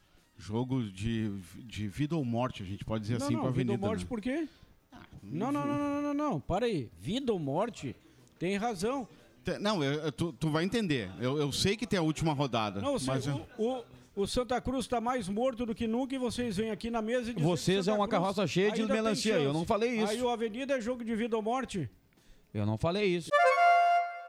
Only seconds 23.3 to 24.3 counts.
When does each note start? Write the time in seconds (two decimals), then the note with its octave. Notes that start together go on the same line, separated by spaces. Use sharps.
23.33 D5
23.39 F5
23.45 C5
23.51 C#6
23.57 F5